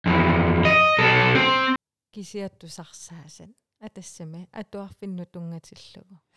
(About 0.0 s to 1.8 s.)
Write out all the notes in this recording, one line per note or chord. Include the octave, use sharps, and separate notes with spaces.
F2 E3
D#5
B1 A4
C4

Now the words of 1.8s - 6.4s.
кисиаттусарсаасан атассами атуарфинну тунгатиллугу